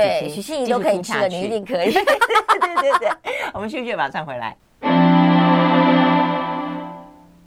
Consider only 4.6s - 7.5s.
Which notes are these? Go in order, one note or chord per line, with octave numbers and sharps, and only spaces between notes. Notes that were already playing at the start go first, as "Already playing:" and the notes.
F3 C4 D4 E4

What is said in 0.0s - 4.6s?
对，许心怡都可以吃的，你一定可以。对对对对，我们继续马上回来。